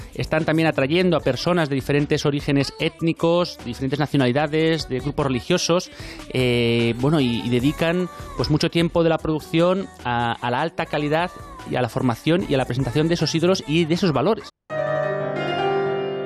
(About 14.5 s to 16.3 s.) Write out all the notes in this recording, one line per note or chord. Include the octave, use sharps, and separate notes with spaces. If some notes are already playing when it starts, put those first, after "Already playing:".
D2 D#5
D5
D2 D#5
D5
G3 D#5
C3
D2 F4 F5
F4 F5
D2
G4 G5
G3
C3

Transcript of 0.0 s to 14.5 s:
Están también atrayendo a personas de diferentes orígenes étnicos, diferentes nacionalidades, de grupos religiosos, eh, bueno, y, dedican pues mucho tiempo de la producción a la alta calidad y a la formación y a la presentación de esos ídolos y de esos valores.